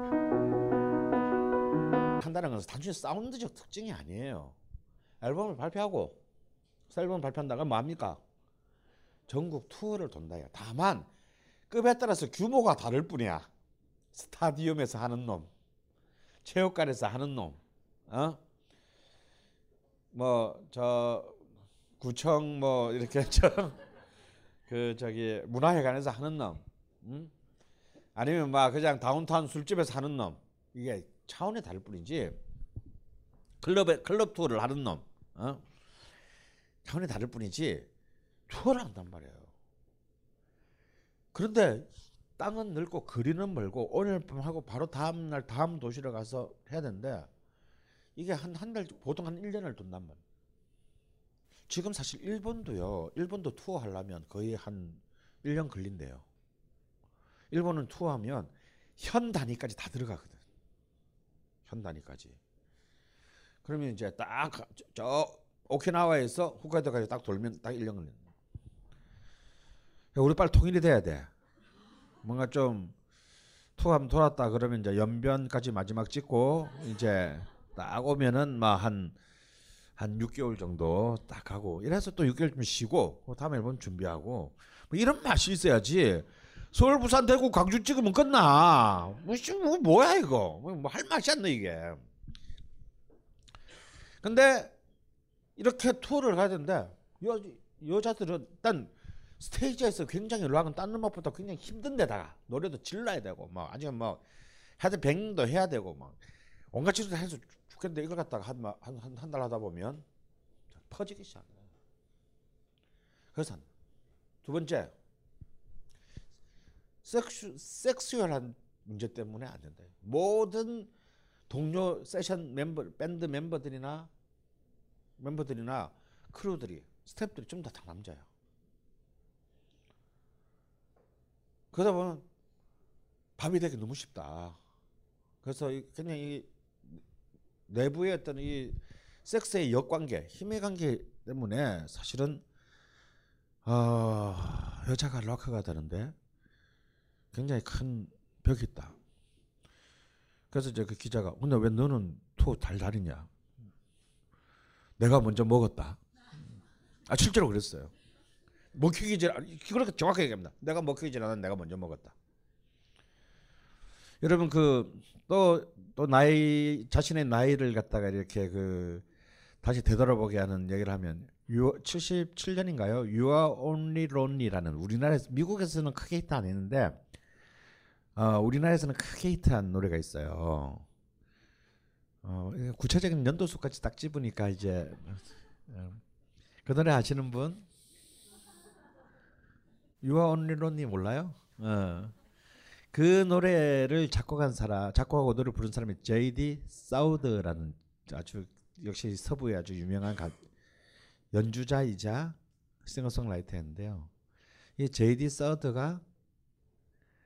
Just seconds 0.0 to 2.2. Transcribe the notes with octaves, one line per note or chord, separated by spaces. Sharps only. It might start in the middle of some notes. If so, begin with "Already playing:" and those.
Already playing: B3
D#4
B2
B2
B3
D#4
B3
F#4
B4
D#3
B3